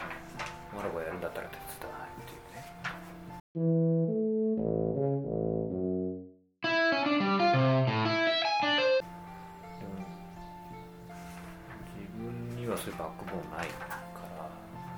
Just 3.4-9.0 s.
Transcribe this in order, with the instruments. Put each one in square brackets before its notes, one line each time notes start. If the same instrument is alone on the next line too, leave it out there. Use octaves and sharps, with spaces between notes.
[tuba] E3
A3
A1
C#3
A1
F#2
[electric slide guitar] E4
C#4
D4
G3
F4
C3
A2
E4
E5
G#5
D4
C5